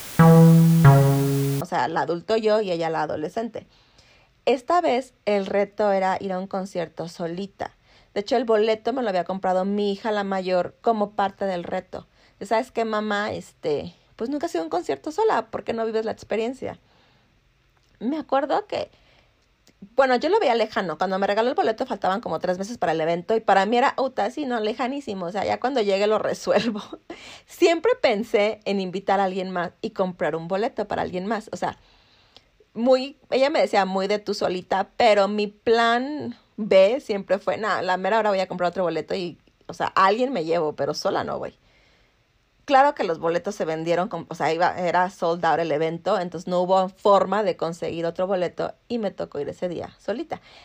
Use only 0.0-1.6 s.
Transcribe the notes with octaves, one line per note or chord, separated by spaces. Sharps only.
E3
C#3